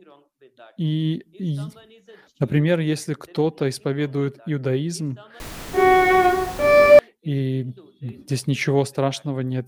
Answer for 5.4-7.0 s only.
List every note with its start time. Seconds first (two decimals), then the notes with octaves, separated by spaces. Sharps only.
5.76 F#4
6.61 D5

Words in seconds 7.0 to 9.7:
и здесь ничего страшного нет.